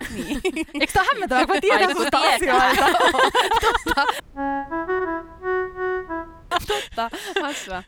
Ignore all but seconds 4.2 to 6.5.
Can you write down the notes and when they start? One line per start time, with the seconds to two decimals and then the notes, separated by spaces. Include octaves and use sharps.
4.36 C#4
4.70 E4
4.88 F#4
5.00 F#4
5.06 E4
5.40 F#4
5.75 F#4
6.09 E4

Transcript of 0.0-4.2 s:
niin. Eikö tää hämmentävää, kun mä tiedän asioita? totta,